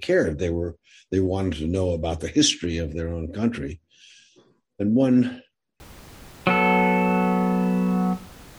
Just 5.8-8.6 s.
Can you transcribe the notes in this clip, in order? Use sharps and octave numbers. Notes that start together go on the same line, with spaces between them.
F#3 B3 A4